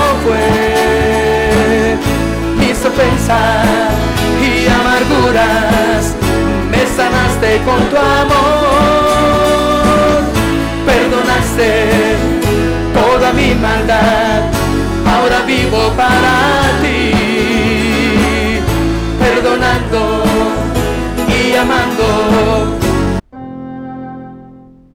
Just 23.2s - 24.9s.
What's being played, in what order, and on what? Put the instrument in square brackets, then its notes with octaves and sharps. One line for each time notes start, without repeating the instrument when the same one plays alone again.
[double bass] F1 C4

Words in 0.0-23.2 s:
fue, mis ofensas y amarguras, me sanaste con tu amor, perdonaste toda mi maldad, ahora vivo para ti, perdonando y amando,